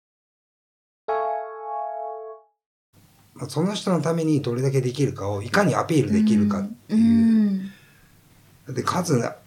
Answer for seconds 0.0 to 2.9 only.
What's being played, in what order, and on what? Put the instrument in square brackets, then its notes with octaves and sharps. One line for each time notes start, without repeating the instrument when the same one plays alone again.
[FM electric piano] A4 E5 F5 G#5 C#6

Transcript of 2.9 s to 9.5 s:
まあ、その人のためにどれだけできるかをいかにアピールできるかっていう。うん、だって数